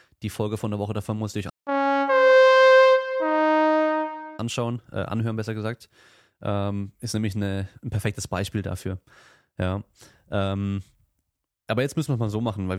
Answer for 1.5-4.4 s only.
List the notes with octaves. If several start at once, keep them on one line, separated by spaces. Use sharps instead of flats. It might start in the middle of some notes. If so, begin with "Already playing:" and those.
C#4
C5
D#4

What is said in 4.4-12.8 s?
anschauen, äh, anhören besser gesagt. ähm, ist nämlich eine, ein perfektes Beispiel dafür. Ja. Ähm, aber jetzt müssen wir es mal so machen, weil